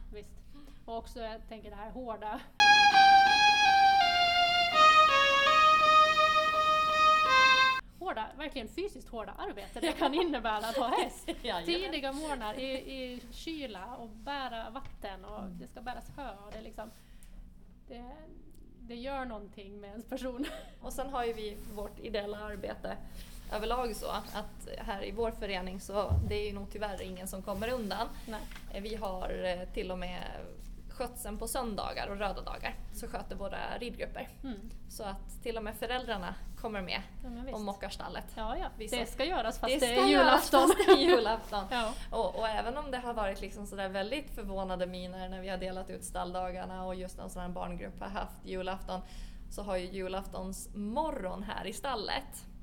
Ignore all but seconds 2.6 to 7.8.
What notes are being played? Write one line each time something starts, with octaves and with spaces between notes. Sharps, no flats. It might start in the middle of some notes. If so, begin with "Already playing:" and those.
Already playing: G#5
G5
G#5
G5
F5
D#5
C#5
D#5
D#5
D#5
D#5
C5